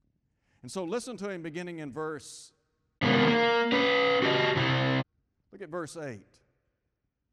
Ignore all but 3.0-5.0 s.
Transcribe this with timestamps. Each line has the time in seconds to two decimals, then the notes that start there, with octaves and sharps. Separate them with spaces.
3.02 C3 D#3 G#3 A#3 B3
3.28 A#3
3.72 C#4 B4
4.22 F#4 G4 D#5
4.56 C3 E4